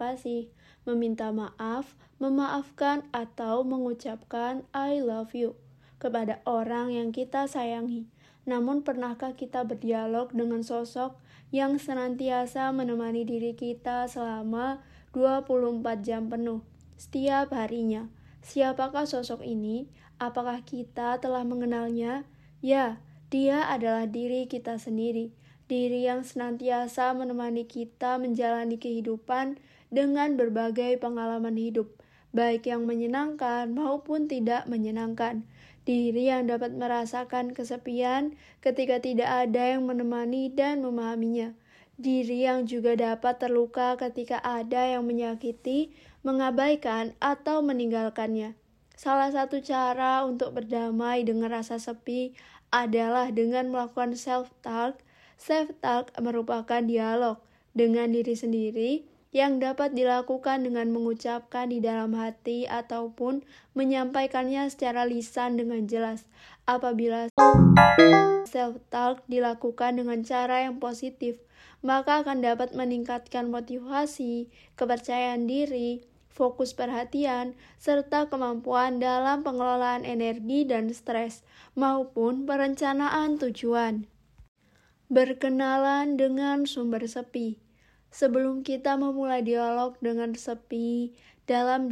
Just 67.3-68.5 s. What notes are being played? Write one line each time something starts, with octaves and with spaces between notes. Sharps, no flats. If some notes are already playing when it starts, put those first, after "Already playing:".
C#4 G#4 C5
C2 F2
D5 F5 G#5 A5 B5 B6
E3 D#5 G#6 B6 C7
G4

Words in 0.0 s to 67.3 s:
kasih, meminta maaf, memaafkan, atau mengucapkan "I love you" kepada orang yang kita sayangi. Namun, pernahkah kita berdialog dengan sosok yang senantiasa menemani diri kita selama 24 jam penuh setiap harinya? Siapakah sosok ini? Apakah kita telah mengenalnya? Ya, dia adalah diri kita sendiri, diri yang senantiasa menemani kita menjalani kehidupan dengan berbagai pengalaman hidup, baik yang menyenangkan maupun tidak menyenangkan diri yang dapat merasakan kesepian ketika tidak ada yang menemani dan memahaminya. Diri yang juga dapat terluka ketika ada yang menyakiti, mengabaikan, atau meninggalkannya. Salah satu cara untuk berdamai dengan rasa sepi adalah dengan melakukan self-talk. Self-talk merupakan dialog dengan diri sendiri yang dapat dilakukan dengan mengucapkan di dalam hati ataupun menyampaikannya secara lisan dengan jelas. Apabila